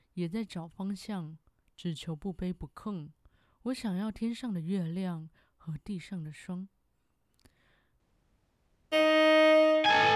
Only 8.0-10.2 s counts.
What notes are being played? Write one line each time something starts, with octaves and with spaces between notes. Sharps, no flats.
D#4
A4 G#5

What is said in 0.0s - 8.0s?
也在找方向，只求不卑不亢。我想要天上的月亮和地上的霜。